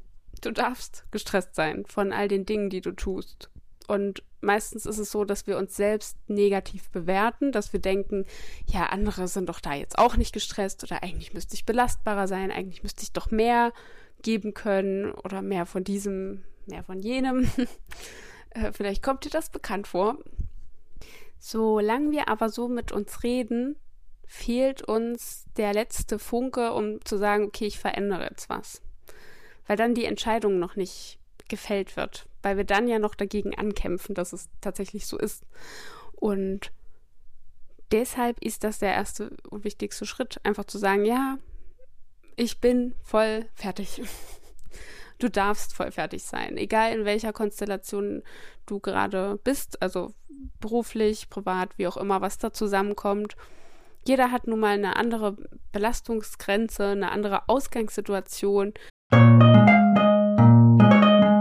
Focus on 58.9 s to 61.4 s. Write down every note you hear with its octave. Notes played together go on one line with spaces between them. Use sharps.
A#2 C#5
D#5
G#3
F5
G#3 D#5
A#2
G#3 D#5
C#5
D#5
G#3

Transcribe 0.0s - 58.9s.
Du darfst gestresst sein von all den Dingen, die du tust. Und meistens ist es so, dass wir uns selbst negativ bewerten, dass wir denken, ja, andere sind doch da jetzt auch nicht gestresst oder eigentlich müsste ich belastbarer sein, eigentlich müsste ich doch mehr geben können oder mehr von diesem, mehr von jenem. Äh, vielleicht kommt dir das bekannt vor. Solange wir aber so mit uns reden, fehlt uns der letzte Funke, um zu sagen, okay, ich verändere jetzt was. Weil dann die Entscheidung noch nicht gefällt wird. Weil wir dann ja noch dagegen ankämpfen, dass es tatsächlich so ist. Und deshalb ist das der erste und wichtigste Schritt, einfach zu sagen, ja, ich bin voll fertig. Du darfst voll fertig sein, egal in welcher Konstellation du gerade bist, also beruflich, privat, wie auch immer, was da zusammenkommt. Jeder hat nun mal eine andere Belastungsgrenze, eine andere Ausgangssituation,